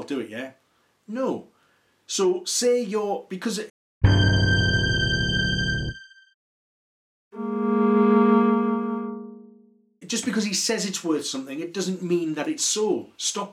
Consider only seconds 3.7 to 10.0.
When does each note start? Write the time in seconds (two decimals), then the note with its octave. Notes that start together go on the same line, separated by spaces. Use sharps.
4.04 D1 B1 G2 A#2 D4 G6
7.38 G#3 A#3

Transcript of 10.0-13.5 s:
just because he says it's worth something, it doesn't mean that it's so. Stop